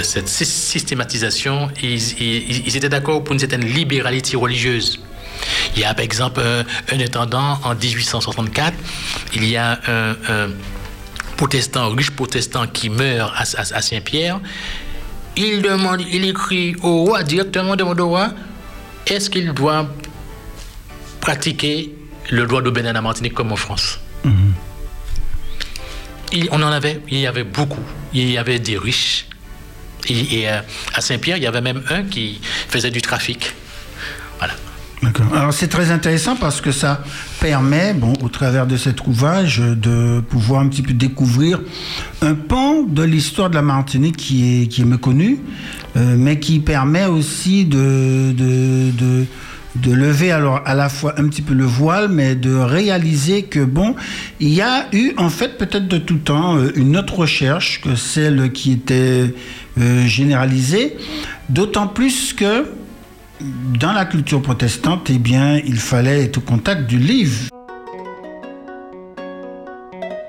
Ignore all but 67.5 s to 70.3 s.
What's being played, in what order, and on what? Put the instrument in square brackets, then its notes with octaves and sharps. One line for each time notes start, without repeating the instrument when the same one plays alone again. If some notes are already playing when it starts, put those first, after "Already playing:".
Already playing: [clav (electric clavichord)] B3
[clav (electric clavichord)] F#4 [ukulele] A#4
[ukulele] A#4
[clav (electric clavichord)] F#3
[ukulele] A#4
B4
[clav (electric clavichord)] F#3
[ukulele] D#4 D#5
[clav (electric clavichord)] B3 [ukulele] C#4 C#5
[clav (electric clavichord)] F#4
F#3
[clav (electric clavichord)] F#3 [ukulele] C#4 C#5
[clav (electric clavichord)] B3
F#4
F#3
[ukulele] E5
D#5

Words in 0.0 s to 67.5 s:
cette sy- systématisation. Ils, ils- ils étaient d'accord pour une certaine libéralité religieuse. Il y a par exemple un, un intendant en 1864, il y a un, un protestant, riche protestant qui meurt à, à- à Saint-Pierre. Il demande, il écrit au roi, directement demande au roi, est-ce qu'il doit pratiquer le droit d'aubaine à la Martinique comme en France? Il- On en avait, il y avait beaucoup. Il y avait des riches. Et, et, euh, à Saint-Pierre, il y avait même un qui faisait du trafic. Alors c'est très intéressant parce que ça permet, bon, au travers de cet ouvrage, de pouvoir un petit peu découvrir un pan de l'histoire de la Martinique qui est, qui est méconnu, euh, mais qui permet aussi de, de, de, de lever alors à la fois un petit peu le voile, mais de réaliser que bon, il y a eu en fait peut-être de tout temps euh, une autre recherche que celle qui était euh, généralisée, d'autant plus que dans la culture protestante, eh bien, il fallait être au contact du livre,